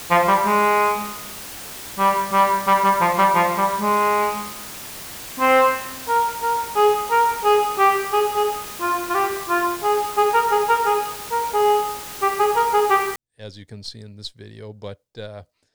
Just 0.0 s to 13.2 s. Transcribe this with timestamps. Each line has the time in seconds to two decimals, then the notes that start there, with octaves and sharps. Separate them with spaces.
0.11 F3
0.28 G3
0.45 G#3
1.99 G3
2.33 G3
2.68 G3
2.84 G3
3.01 F3
3.18 G3
3.35 F3
3.58 G3
3.81 G#3
5.40 C4
6.09 A#4
6.42 A#4
6.76 G#4
7.11 A#4
7.44 G#4
7.79 G4
8.13 G#4
8.36 G#4
8.81 F4
9.09 F4
9.15 G4
9.49 F4
9.83 G#4
10.17 G#4
10.34 A#4
10.52 G#4
10.69 A#4
10.86 G#4
11.32 A#4
11.54 G#4
12.22 G4
12.40 G#4
12.56 A#4
12.74 G#4
12.90 G4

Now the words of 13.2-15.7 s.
as you can see in this video. But uh,